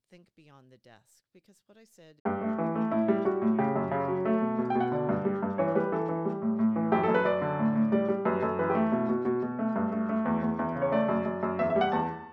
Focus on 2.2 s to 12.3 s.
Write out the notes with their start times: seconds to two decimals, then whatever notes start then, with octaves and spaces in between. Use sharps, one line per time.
2.25 G2 G4
2.41 A3
2.58 E3
2.75 A3
2.91 A2 E4
3.08 G3
3.25 G3 F#4
3.42 A2
3.59 C#3 G4
3.76 F#2
3.91 C#3
4.08 F#3
4.25 A3 A4
4.42 B2
4.58 B2
4.70 G5
4.75 B2
4.80 F#5
4.92 D3 D5
5.09 G2
5.25 G3
5.43 G2
5.58 E3 C#5
5.75 G3 B4
5.92 E3 A4
6.09 E3
6.25 G3
6.42 A2
6.59 A2
6.76 E3
6.92 F#2 G4
7.03 F#2 A4
7.14 B4
7.25 F#2 D5
7.41 D3
7.59 A2
7.75 A2
7.92 G3 D5
8.08 G3
8.25 F#2 B4
8.42 F#2 A4
8.59 E3 B4
8.70 G4
8.75 A3
8.92 B2 E4
9.09 B2 F#4
9.25 B2 F#4
9.43 B2
9.59 A3
9.76 G2
9.92 A3
10.09 A3
10.25 E2
10.43 E2
10.59 E2 E4
10.76 C#3
10.82 C#5
10.92 A3 D5
11.09 F#2
11.26 F#2
11.43 F#2
11.59 E2 E5
11.70 E5
11.76 G3
11.81 F#5
11.92 E2 A5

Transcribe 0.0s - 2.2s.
Think Beyond the Desk because what I said